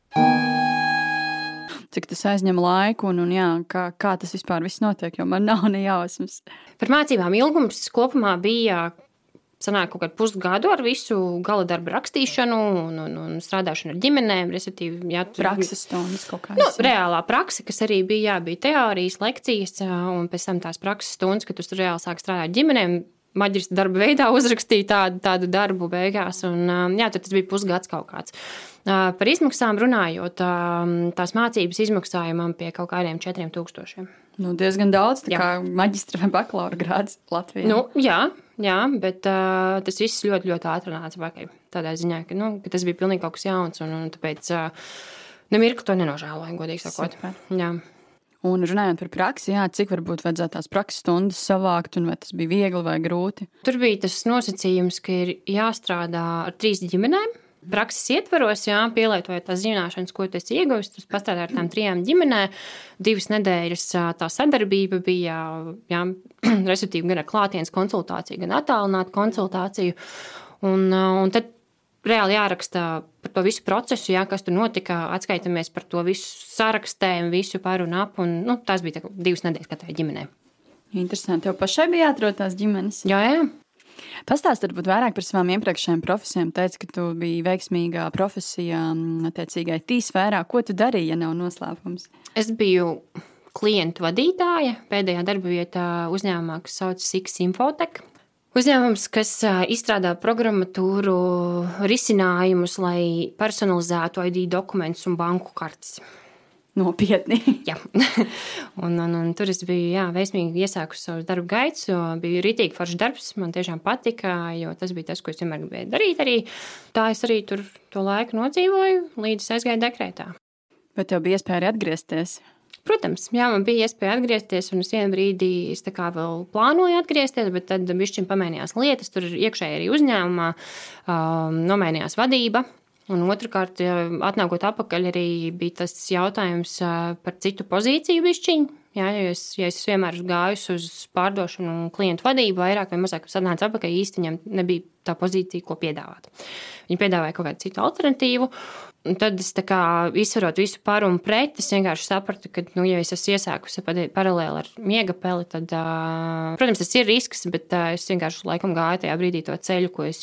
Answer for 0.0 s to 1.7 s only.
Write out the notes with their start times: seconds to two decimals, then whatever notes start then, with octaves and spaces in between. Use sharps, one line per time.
0.16 D#3 A#3 B3 G5 G#5